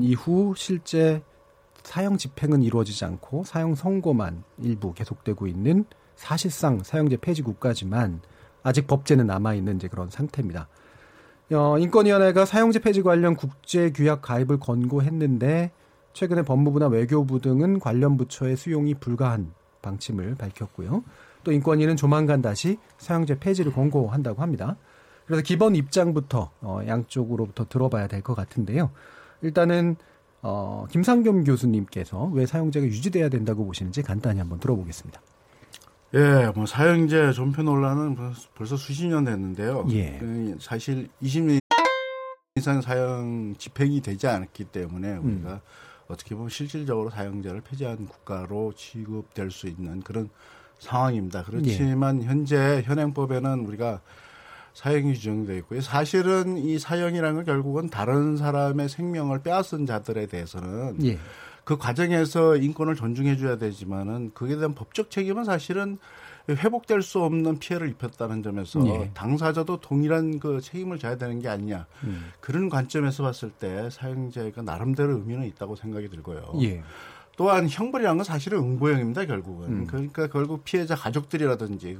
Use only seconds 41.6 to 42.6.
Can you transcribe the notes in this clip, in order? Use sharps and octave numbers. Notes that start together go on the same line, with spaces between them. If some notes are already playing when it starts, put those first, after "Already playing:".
A#4
E4
C5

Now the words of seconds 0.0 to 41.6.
이후 실제 사형 집행은 이루어지지 않고 사형 선고만 일부 계속되고 있는 사실상 사형제 폐지 국가지만 아직 법제는 남아있는 이제 그런 상태입니다. 어, 인권위원회가 사형제 폐지 관련 국제 규약 가입을 권고했는데 최근에 법무부나 외교부 등은 관련 부처의 수용이 불가한 방침을 밝혔고요. 또 인권위는 조만간 다시 사형제 폐지를 권고한다고 합니다. 그래서 기본 입장부터 어, 양쪽으로부터 들어봐야 될것 같은데요. 일단은 어, 김상겸 교수님께서 왜 사형제가 유지돼야 된다고 보시는지 간단히 한번 들어보겠습니다. 예, 뭐 사형제 존폐 논란은 벌써 수십 년 됐는데요. 예. 그 사실 20년